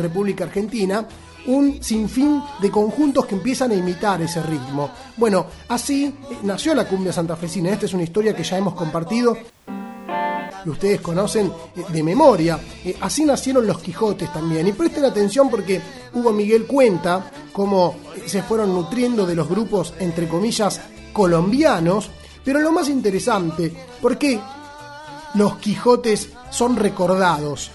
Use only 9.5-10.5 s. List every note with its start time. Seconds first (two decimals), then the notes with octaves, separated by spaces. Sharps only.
9.67 G3 A#3 C4
10.09 F3 D4 F4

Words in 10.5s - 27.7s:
y ustedes conocen de memoria. Así nacieron los Quijotes también. Y presten atención porque Hugo Miguel cuenta cómo se fueron nutriendo de los grupos, entre comillas, colombianos. Pero lo más interesante, ¿por qué los Quijotes son recordados